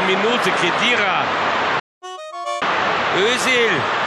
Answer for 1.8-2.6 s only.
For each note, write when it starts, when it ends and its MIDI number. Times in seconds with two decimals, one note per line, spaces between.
2.03 2.16 66
2.18 2.28 75
2.32 2.45 65
2.32 2.45 85
2.45 2.59 65
2.45 2.59 74
2.45 2.59 85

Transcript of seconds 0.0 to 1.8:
Minute, Kedira.